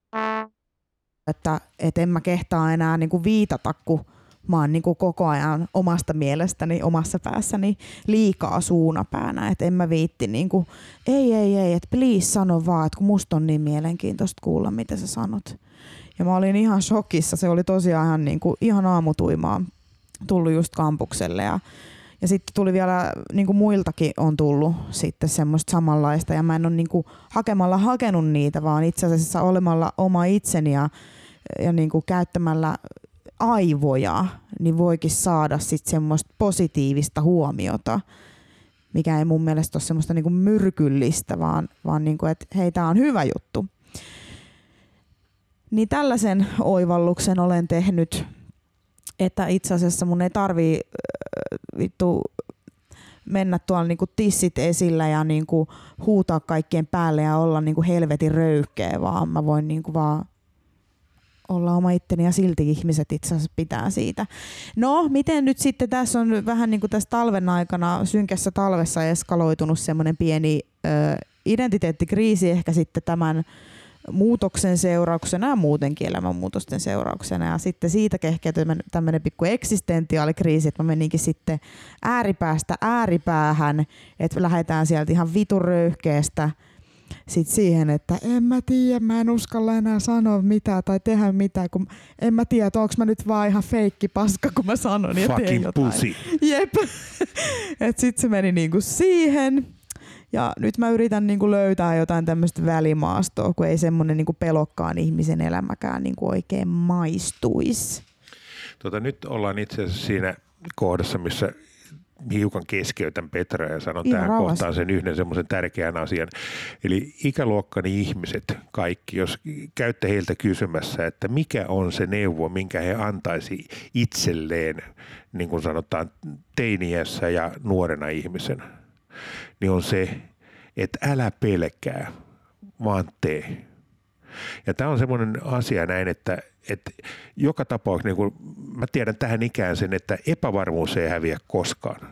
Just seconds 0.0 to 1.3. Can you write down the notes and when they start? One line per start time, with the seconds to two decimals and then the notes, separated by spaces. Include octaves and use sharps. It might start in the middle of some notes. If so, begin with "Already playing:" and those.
0.14 A3